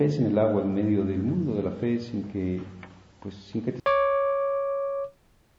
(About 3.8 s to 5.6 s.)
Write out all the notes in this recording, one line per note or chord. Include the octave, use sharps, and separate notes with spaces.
C#5 D6